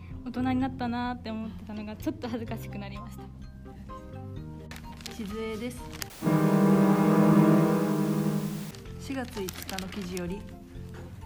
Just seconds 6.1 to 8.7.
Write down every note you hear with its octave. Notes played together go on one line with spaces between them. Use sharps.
D#3 E3 G3 G#3